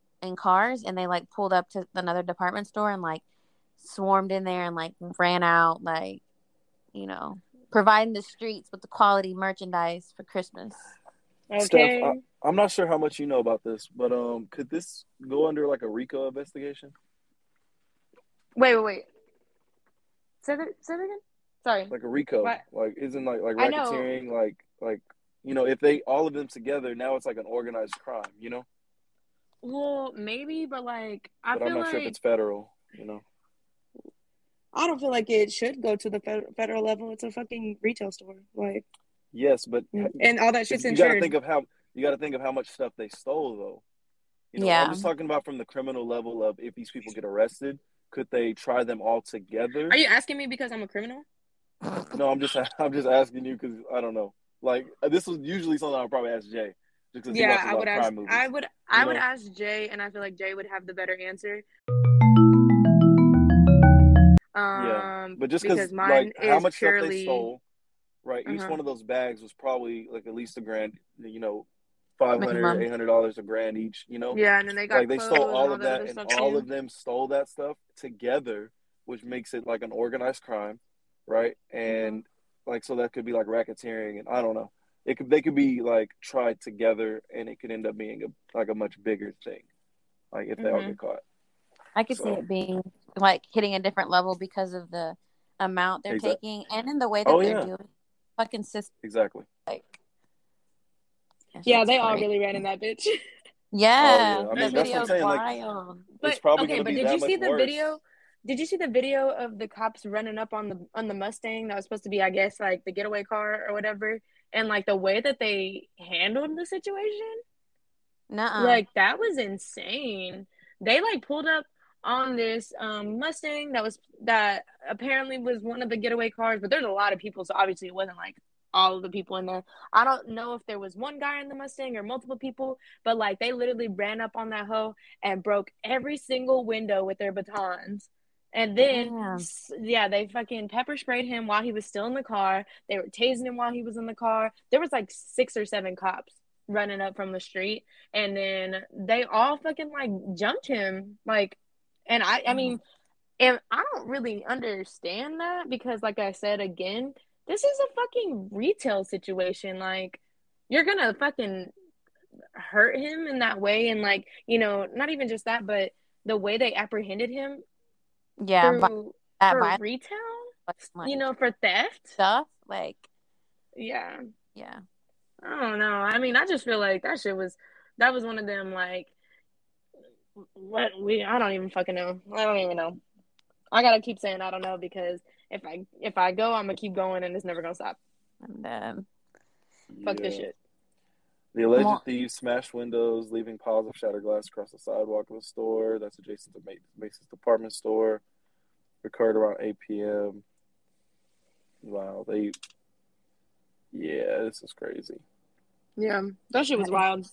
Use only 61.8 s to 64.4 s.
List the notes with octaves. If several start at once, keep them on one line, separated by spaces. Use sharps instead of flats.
B2
B2
A3
E4
B3
G#3
E3
E4
B3
D#2
F3
C#3
D#2
D#2
F3